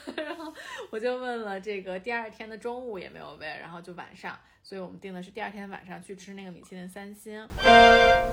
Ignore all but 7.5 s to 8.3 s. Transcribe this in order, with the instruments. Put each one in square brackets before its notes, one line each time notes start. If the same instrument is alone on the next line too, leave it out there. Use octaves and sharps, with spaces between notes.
[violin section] A#3 C5 E5 F5 D6 G6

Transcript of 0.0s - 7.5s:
然后我就问了这个第二天的中午也没有位，然后就晚上，所以我们定的是第二天晚上去吃那个米其林三星。